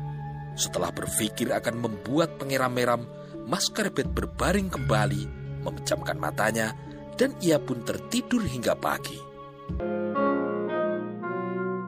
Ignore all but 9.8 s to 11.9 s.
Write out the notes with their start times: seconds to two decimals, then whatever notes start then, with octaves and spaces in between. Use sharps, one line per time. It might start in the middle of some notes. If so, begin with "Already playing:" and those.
Already playing: G#2 F3 G#3
10.13 A#2 F3 G#3 C#4
10.67 A#2 F3 G#3 D#4
11.22 B2 F#3 F4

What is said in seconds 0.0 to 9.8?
Setelah berpikir akan membuat pengiram-iram, Mas Karbet berbaring kembali, memejamkan matanya, dan ia pun tertidur hingga pagi.